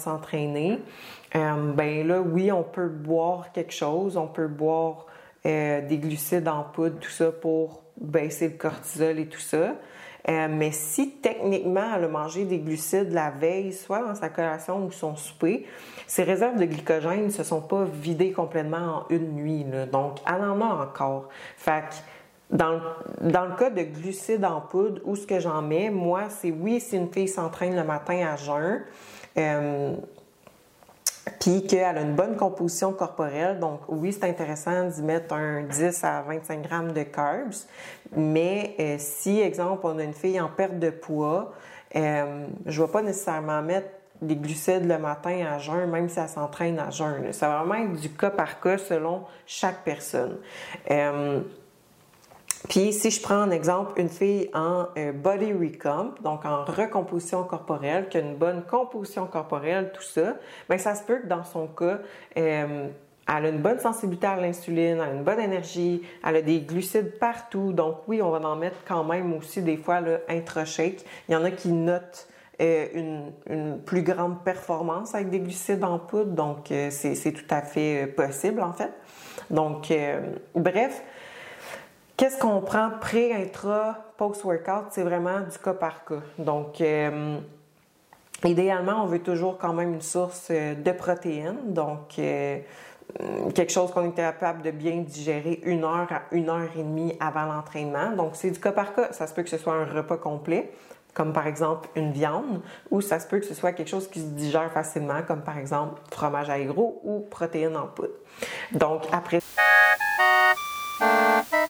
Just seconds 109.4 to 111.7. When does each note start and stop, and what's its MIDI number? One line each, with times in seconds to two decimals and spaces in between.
109.58 109.93 73
109.58 109.93 75
109.58 109.93 78
109.58 109.93 80
110.00 110.17 80
110.00 110.17 81
110.19 110.52 66
110.19 110.52 75
110.19 110.52 78
110.19 110.52 82
110.57 110.97 86
111.01 111.40 57
111.01 111.40 58
111.01 111.40 62
111.01 111.40 79
111.52 111.64 63
111.52 111.64 76
111.52 111.64 83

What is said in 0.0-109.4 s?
s'entraîner, euh, ben là, oui, on peut boire quelque chose, on peut boire euh, des glucides en poudre, tout ça pour baisser le cortisol et tout ça. mais si techniquement elle a mangé des glucides la veille, soit dans sa collation ou son souper, ses réserves de glycogène ne se sont pas vidées complètement en une nuit. Donc, elle en a encore. Fait que, dans, le cas de glucides en poudre, où ce que j'en mets, moi, c'est oui, si une fille s'entraîne le matin à jeun, euh, puis qu'elle a une bonne composition corporelle, donc oui, c'est intéressant d'y mettre un 10 à 25 grammes de carbs, mais euh, si, exemple, on a une fille en perte de poids, euh, je ne vais pas nécessairement mettre des glucides le matin à jeun, même si elle s'entraîne à jeun. Ça va vraiment être du cas par cas selon chaque personne. Puis si je prends un exemple, une fille en euh, body recomp, donc en recomposition corporelle, qui a une bonne composition corporelle, tout ça, bien ça se peut que dans son cas, euh, elle a une bonne sensibilité à l'insuline, elle a une bonne énergie, elle a des glucides partout. Donc oui, on va en mettre quand même aussi des fois le intra-shake. Il y en a qui notent euh, une, une, plus grande performance avec des glucides en poudre, donc c'est tout à fait possible en fait. Donc bref, Qu'est-ce qu'on prend pré, intra, post-workout? C'est vraiment du cas par cas. Donc, euh, idéalement, on veut toujours quand même une source euh, de protéines. Donc, euh, quelque chose qu'on est capable de bien digérer une heure à une heure et demie avant l'entraînement. Donc, c'est du cas par cas. Ça se peut que ce soit un repas complet comme par exemple une viande, ou ça se peut que ce soit quelque chose qui se digère facilement, comme par exemple fromage à ou protéines en poudre. Donc, après